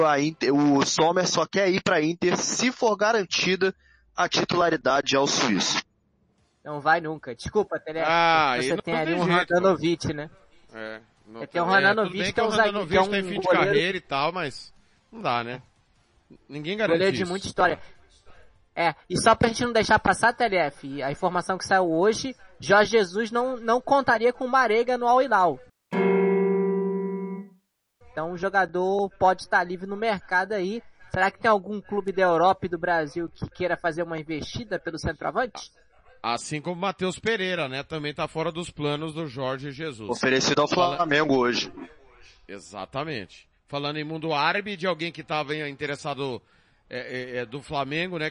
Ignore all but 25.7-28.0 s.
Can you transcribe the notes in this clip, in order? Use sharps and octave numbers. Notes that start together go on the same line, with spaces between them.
F#3 G3 A#3